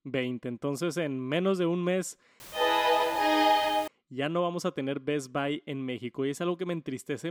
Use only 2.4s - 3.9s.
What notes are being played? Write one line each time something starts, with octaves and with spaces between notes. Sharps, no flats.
E4 G#4 B4 D#5 A5
D#4 G#4 D#5 G#5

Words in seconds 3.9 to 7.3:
ya no vamos a tener Best Buy en México y es algo que me entristece